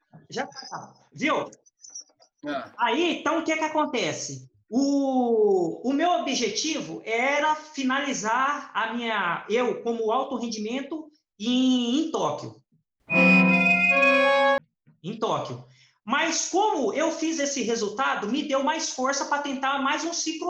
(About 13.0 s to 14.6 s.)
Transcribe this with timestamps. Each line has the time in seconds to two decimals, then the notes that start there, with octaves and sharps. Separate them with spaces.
13.10 E3 F#3 C4 D#7
13.50 F5
13.92 C4 C#5
14.24 G#5